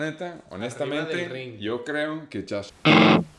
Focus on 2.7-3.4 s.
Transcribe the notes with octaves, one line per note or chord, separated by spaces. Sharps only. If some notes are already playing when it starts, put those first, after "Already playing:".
F2 A2 D#3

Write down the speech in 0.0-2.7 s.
neta, honestamente, yo creo que Josh